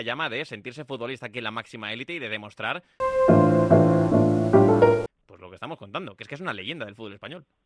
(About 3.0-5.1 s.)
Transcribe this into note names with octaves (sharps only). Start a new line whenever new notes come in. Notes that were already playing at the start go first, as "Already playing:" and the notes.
Already playing: C5
A2 E3 A3 D4 F4
A2 E3 A3 D4 F4
A2 E3 A3 D4 F4
A2 G3 D4 F4 G4
A4
A#4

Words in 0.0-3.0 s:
llama de sentirse futbolista aquí en la máxima élite y de demostrar